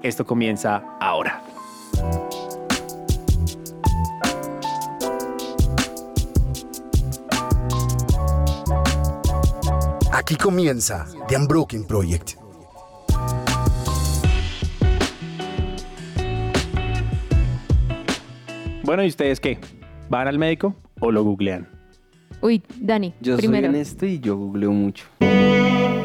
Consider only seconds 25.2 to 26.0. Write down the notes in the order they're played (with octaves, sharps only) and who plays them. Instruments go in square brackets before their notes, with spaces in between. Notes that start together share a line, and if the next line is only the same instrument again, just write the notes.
[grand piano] G1 [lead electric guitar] B3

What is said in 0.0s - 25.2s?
Esto comienza ahora. Aquí comienza The Unbroken Project. Bueno, ¿y ustedes qué? ¿Van al médico o lo googlean? Uy, Dani, Yo primero. soy honesto y yo googleo mucho.